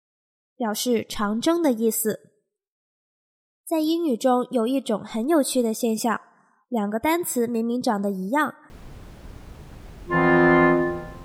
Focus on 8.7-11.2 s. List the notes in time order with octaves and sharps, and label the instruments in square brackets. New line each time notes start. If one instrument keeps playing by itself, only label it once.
[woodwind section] F2 E3 F3 B3 C4 F4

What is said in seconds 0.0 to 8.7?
表示长征的意思。在英语中有一种很有趣的现象，两个单词明明长得一样，